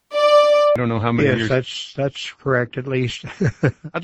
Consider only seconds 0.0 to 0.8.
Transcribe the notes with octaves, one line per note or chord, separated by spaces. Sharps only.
D5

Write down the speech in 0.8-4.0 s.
don't know how many yes, years. that's that's correct at least. I'd